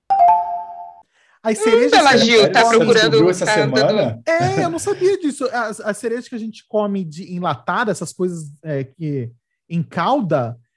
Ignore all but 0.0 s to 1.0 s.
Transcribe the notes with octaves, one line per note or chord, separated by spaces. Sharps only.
G5
F5
A5